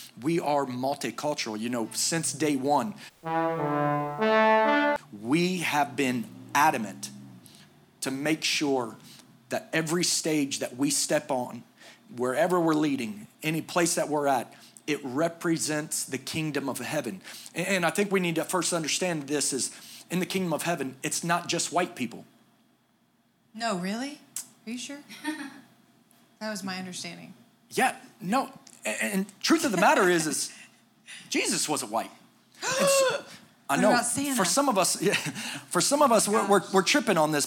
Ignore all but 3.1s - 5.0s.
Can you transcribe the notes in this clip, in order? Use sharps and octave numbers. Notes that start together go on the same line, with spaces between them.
E3
D3
A3
D4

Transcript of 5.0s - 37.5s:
we have been adamant to make sure that every stage that we step on, wherever we're leading, any place that we're at, it represents the kingdom of heaven. And I think we need to first understand this is in the kingdom of heaven, it's not just white people. No, really? Are you sure? that was my understanding. Yeah, no. And, and truth of the matter is, is Jesus wasn't white. So, I know. For some of us, yeah, for some of us, we're, we're, we're, tripping on this